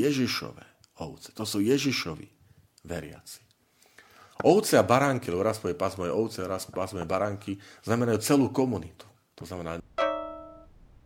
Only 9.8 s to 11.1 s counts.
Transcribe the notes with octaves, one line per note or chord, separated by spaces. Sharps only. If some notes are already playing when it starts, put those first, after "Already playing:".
D#4 C#5 D5 E5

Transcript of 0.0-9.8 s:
Ježišové ovce. To sú Ježišovi veriaci. Ovce a baránky, lebo raz povie pás moje ovce, raz pás moje baránky, znamenajú celú komunitu. To znamená,